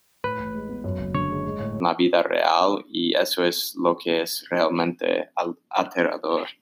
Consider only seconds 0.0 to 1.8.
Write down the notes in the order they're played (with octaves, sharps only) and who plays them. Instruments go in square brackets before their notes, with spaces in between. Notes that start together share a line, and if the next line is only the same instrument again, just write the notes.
[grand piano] A2 [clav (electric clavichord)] B4
[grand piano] A1
G#3
B3
F#2
F#1
[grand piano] D3 [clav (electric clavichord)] C#5
[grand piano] G#3
G#3
A2